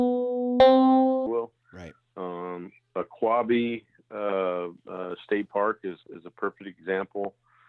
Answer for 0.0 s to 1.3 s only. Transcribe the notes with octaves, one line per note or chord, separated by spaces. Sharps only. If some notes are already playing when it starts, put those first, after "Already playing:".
Already playing: B3
C4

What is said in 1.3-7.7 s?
will. Right. Um, a Quabi uh, uh, State Park is, is a perfect example.